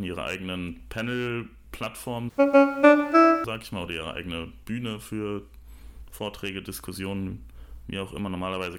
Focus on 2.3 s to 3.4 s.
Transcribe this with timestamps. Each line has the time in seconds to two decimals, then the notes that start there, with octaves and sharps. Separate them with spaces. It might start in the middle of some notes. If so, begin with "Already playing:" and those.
2.39 C#4
2.54 C#4
2.84 D4
3.14 E4